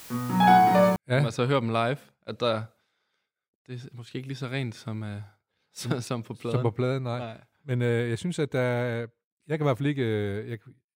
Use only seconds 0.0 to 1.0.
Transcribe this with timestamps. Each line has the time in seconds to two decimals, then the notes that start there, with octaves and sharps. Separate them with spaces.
0.10 B2
0.29 F#3
0.40 G#5
0.47 A2 F#5
0.67 F#3
0.75 D5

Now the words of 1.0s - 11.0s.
Ja. Ja. Når man så hører dem live, at der, det er måske ikke lige så rent som, øh, som, som på pladen. Så på pladen, nej. Nej. Men øh, jeg synes, at der, jeg kan i hvert fald ikke, øh, jeg,